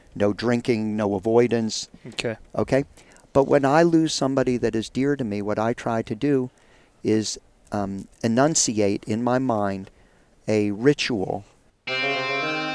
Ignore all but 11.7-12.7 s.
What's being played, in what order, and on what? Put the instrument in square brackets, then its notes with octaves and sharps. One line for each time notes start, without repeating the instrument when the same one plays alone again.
[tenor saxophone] C3 [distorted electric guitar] C4
[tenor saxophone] C#3
C3
C#3
D#3